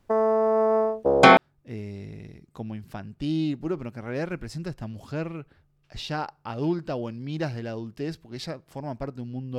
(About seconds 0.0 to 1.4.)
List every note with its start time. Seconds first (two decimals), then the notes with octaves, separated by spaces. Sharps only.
0.10 A3
1.05 C#2
1.23 F#3 A3 C4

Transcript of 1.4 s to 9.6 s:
eh, como infantil, puro, pero que en realidad representa a esta mujer ya adulta o en miras de la adultez, porque ella forma parte de un mundo